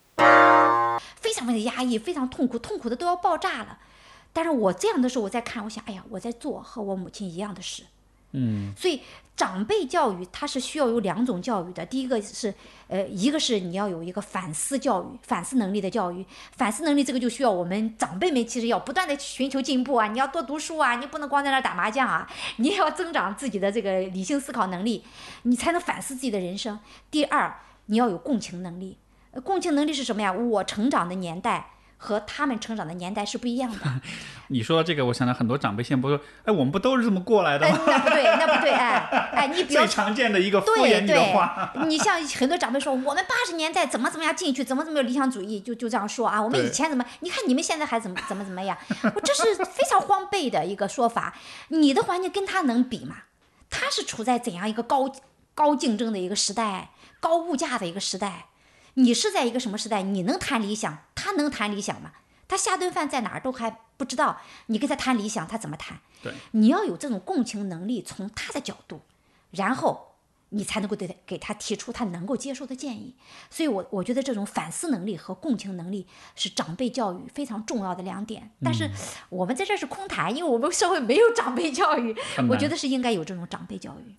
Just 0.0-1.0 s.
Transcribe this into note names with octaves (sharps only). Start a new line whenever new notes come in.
A#2 D#4 A#4 C#5 F5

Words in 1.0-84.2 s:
非常非常压抑，非常痛苦，痛苦的都要爆炸了。但是我这样的时候，我在看，我想，哎呀，我在做和我母亲一样的事。嗯，所以长辈教育它是需要有两种教育的。第一个是，呃，一个是你要有一个反思教育、反思能力的教育。反思能力这个就需要我们长辈们其实要不断的寻求进步啊，你要多读书啊，你不能光在那打麻将啊，你也要增长自己的这个理性思考能力，你才能反思自己的人生。第二，你要有共情能力。共情能力是什么呀？我成长的年代。和他们成长的年代是不一样的。你说到这个，我想到很多长辈现在不说，哎，我们不都是这么过来的吗？那不对， 那不对，哎哎，你比最常见的一个敷衍你的话，你像很多长辈说，我们八十年代怎么怎么样进去，怎么怎么有理想主义，就就这样说啊。我们以前怎么，你看你们现在还怎么怎么怎么样？我这是非常荒悖的一个说法。你的环境跟他能比吗？他是处在怎样一个高高竞争的一个时代，高物价的一个时代？你是在一个什么时代？你能谈理想？他能谈理想吗？他下顿饭在哪儿都还不知道。你跟他谈理想，他怎么谈？对，你要有这种共情能力，从他的角度，然后你才能够对他给他提出他能够接受的建议。所以，我我觉得这种反思能力和共情能力是长辈教育非常重要的两点。但是我们在这是空谈，因为我们社会没有长辈教育。我觉得是应该有这种长辈教育。